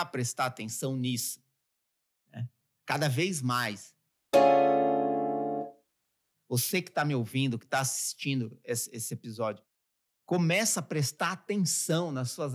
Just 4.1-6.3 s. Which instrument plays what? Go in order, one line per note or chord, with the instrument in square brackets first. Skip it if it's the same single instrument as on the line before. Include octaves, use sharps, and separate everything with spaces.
[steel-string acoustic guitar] D3 A3 C#4 F4 G#4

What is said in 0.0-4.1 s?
a prestar atenção nisso. Né? Cada vez mais.